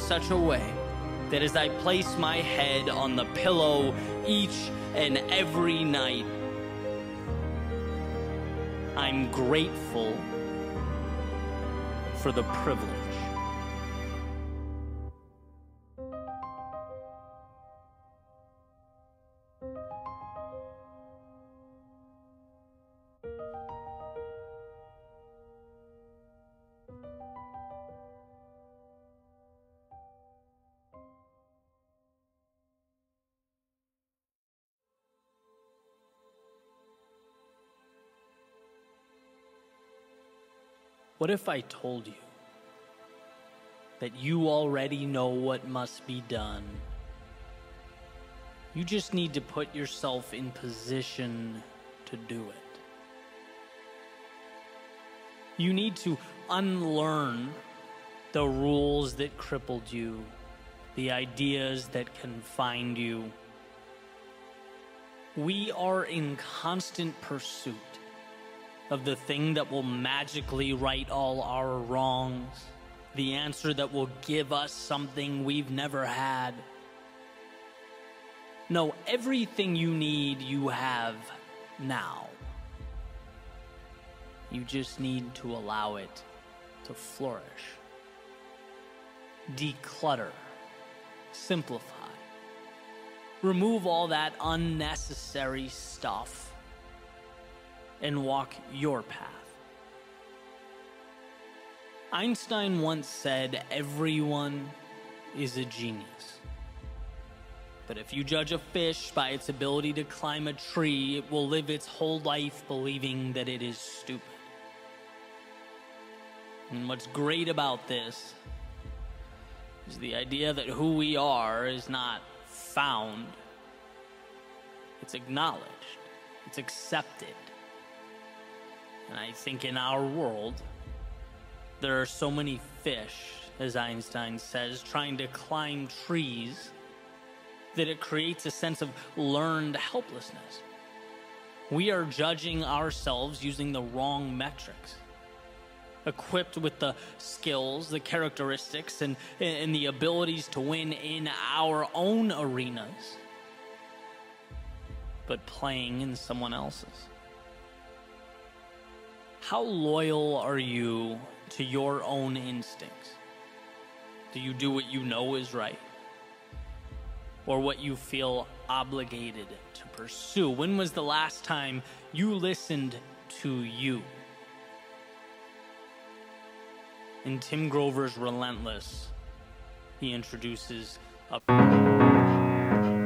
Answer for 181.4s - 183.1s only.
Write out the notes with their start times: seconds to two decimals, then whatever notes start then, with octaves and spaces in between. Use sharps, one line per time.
181.49 B2
181.58 G#2 C#3
181.72 G#2
181.86 G#2
182.00 F#2 B2
182.14 F#2 B2
182.71 G#2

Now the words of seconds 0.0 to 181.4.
such a way that as I place my head on the pillow each and every night, I'm grateful for the privilege. What if I told you that you already know what must be done? You just need to put yourself in position to do it. You need to unlearn the rules that crippled you, the ideas that confined you. We are in constant pursuit of the thing that will magically right all our wrongs, the answer that will give us something we've never had. No, everything you need, you have now. You just need to allow it to flourish. Declutter, simplify, remove all that unnecessary stuff and walk your path. Einstein once said, Everyone is a genius. But if you judge a fish by its ability to climb a tree, it will live its whole life believing that it is stupid. And what's great about this is the idea that who we are is not found, it's acknowledged, it's accepted. And I think in our world, there are so many fish, as Einstein says, trying to climb trees that it creates a sense of learned helplessness. We are judging ourselves using the wrong metrics. Equipped with the skills, the characteristics, and, and the abilities to win in our own arenas, but playing in someone else's. How loyal are you to your own instincts? Do you do what you know is right? Or what you feel obligated to pursue? When was the last time you listened to you? In Tim Grover's Relentless, he introduces a